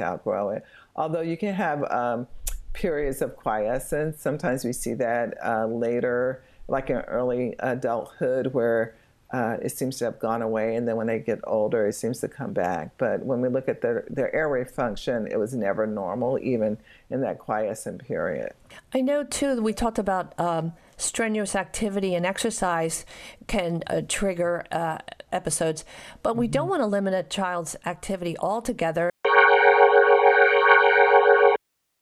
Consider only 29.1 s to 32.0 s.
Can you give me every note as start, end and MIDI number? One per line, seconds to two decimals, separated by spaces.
29.25 31.55 68
29.25 31.55 70
29.25 31.55 73
29.25 31.55 78
29.25 31.55 79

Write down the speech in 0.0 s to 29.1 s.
outgrow it. Although you can have um, periods of quiescence. Sometimes we see that uh, later, like in early adulthood, where uh, it seems to have gone away, and then when they get older, it seems to come back. But when we look at their, their airway function, it was never normal, even in that quiescent period. I know too. We talked about um, strenuous activity and exercise can uh, trigger uh, episodes, but we mm-hmm. don't want to limit a child's activity altogether.